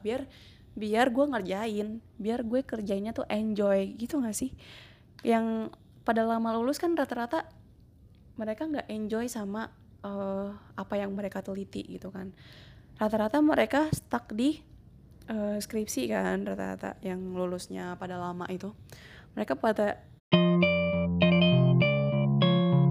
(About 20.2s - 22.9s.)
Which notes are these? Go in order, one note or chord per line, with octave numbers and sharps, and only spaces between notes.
F3 D#5
F2 D5
F2
F3 D#5
D5
D#5
C3
C#2 D5
C#2
F3 C#5
C#3